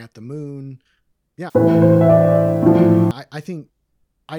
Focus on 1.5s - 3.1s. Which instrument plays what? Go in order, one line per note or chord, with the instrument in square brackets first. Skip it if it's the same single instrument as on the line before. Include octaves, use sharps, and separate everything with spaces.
[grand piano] A2 E3 B4
C5
E5
D5
A2 F3